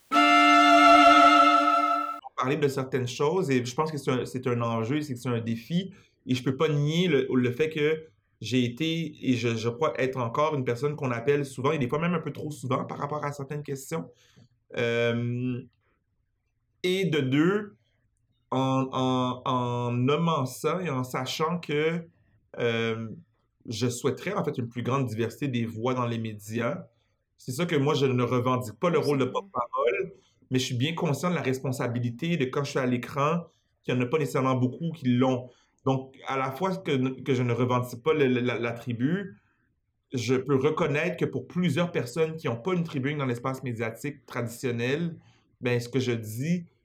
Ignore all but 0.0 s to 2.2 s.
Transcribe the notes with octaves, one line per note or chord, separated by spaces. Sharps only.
D4 F5 E6